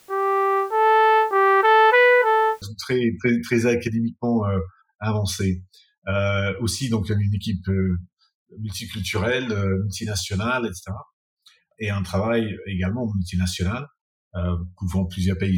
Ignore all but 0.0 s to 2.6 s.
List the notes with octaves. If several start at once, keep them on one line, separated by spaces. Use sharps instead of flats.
G4
A4
G4
A4
B4
A4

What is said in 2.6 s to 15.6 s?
très, très, très académiquement euh, avancés. Euh, aussi, donc, une équipe euh, multiculturelle, euh, multinationale, etc. Et un travail également multinational, euh, couvrant plusieurs pays.